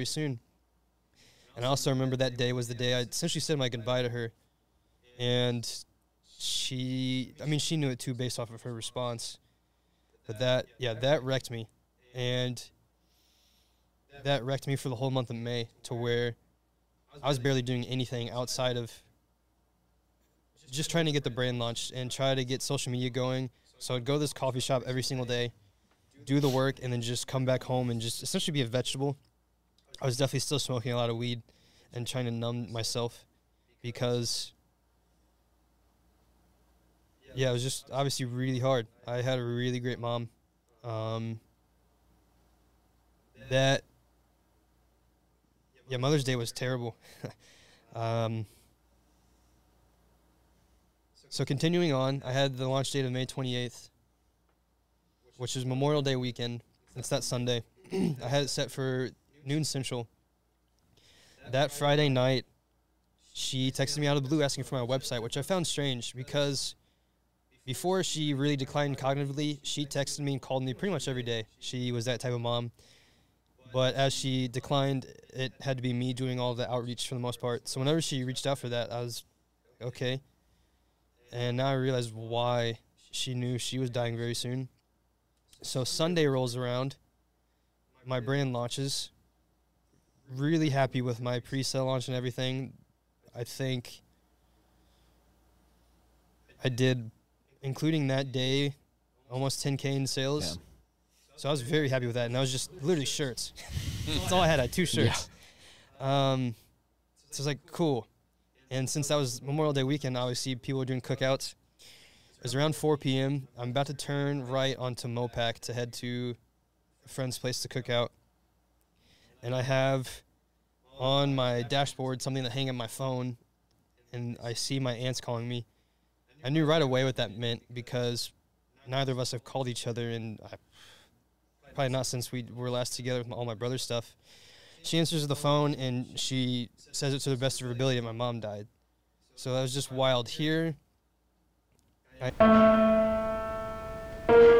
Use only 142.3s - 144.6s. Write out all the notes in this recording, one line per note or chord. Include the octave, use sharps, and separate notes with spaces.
A3
A#3